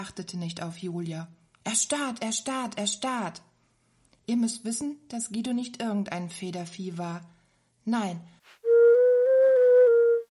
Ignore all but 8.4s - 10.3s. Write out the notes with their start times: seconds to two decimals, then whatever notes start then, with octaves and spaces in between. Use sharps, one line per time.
8.65 A#4
8.95 B4
9.26 C5
9.56 B4
9.87 A#4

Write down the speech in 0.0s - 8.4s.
achtete nicht auf Julia. Er starrt, er starrt, er starrt. Ihr müsst wissen, dass Guido nicht irgendein Federvieh war. Nein,